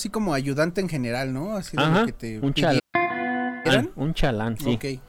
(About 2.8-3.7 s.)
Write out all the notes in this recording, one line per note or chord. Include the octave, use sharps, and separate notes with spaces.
F4
B3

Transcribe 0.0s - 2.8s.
así como ayudante en general, ¿no? Así de lo que te un pidieran.